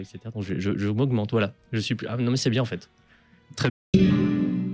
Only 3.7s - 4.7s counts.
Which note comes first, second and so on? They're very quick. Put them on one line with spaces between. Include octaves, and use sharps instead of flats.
F#3 D4 G#3 B2